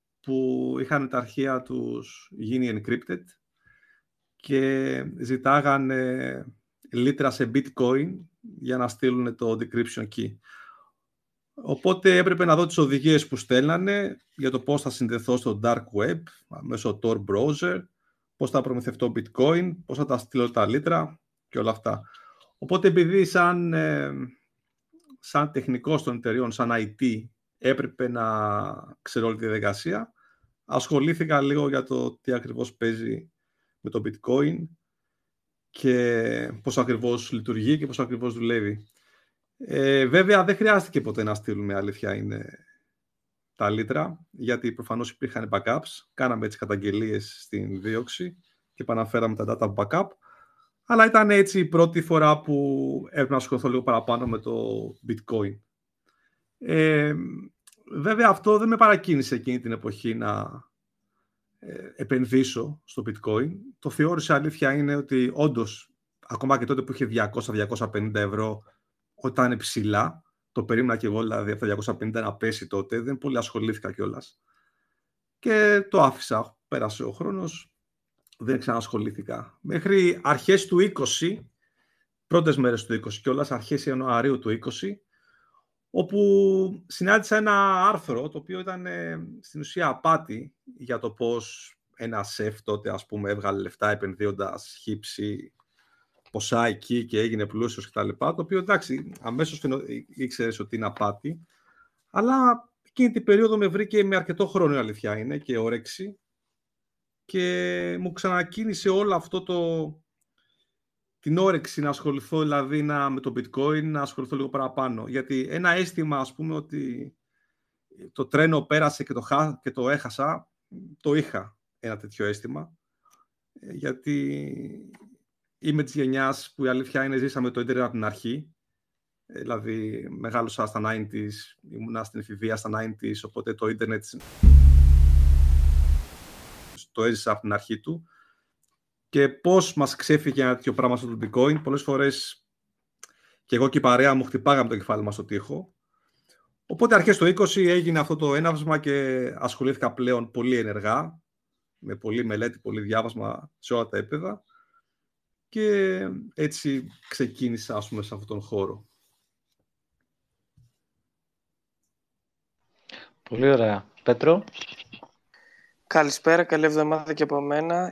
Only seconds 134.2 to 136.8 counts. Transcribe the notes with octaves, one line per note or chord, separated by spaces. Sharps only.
D#1 C#2